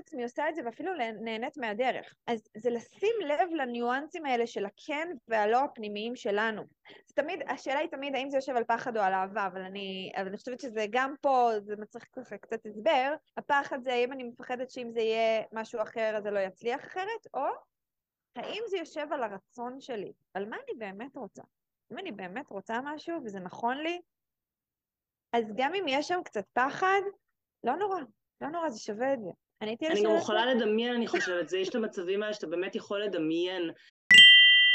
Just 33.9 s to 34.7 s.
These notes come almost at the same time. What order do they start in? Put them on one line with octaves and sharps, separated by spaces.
B6 F7 G7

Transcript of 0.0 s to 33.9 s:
עצמי עושה את זה ואפילו נהנית מהדרך. אז זה לשים לב לניואנסים האלה של הכן והלא הפנימיים שלנו. זה תמיד, השאלה היא תמיד האם זה יושב על פחד או על אהבה, אבל אני, אבל אני חושבת שזה גם פה, זה מצריך ככה קצת הסבר. הפחד זה האם אני מפחדת שאם זה יהיה משהו אחר אז זה לא יצליח אחרת, או האם זה יושב על הרצון שלי, על מה אני באמת רוצה. אם אני באמת רוצה משהו וזה נכון לי, אז גם אם יש שם קצת פחד, לא נורא, לא נורא, זה שווה את זה. אני אני גם יכולה לדמיין, אני חושבת, זה, יש את המצבים האלה שאתה באמת יכול לדמיין